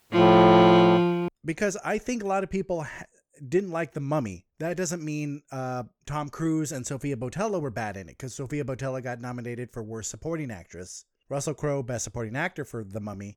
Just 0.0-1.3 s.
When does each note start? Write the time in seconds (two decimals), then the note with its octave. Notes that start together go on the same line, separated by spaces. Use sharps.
0.13 A2 F3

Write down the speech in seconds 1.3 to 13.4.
Because I think a lot of people didn't like The Mummy. That doesn't mean uh, Tom Cruise and Sofia Boutella were bad in it, because Sofia Boutella got nominated for Worst Supporting Actress. Russell Crowe, Best Supporting Actor for The Mummy.